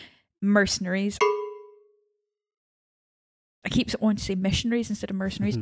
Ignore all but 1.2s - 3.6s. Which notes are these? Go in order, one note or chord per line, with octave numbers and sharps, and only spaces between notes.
G#4 A4 B5 C#6 C7 C#7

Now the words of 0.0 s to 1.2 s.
mercenaries.